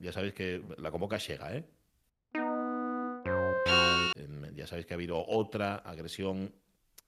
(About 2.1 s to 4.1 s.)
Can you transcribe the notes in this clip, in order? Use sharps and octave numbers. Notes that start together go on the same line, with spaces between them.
B3 D#4
F#2 C5
F2 F#4 F6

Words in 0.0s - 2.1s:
Ya sabéis que la convoca llega, ¿eh?